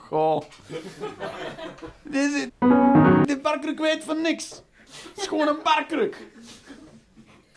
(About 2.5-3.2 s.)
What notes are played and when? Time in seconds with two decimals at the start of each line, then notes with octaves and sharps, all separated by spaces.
2.62 B3
2.70 C#4
2.95 D#3
3.04 F#3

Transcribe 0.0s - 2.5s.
goh. Deze,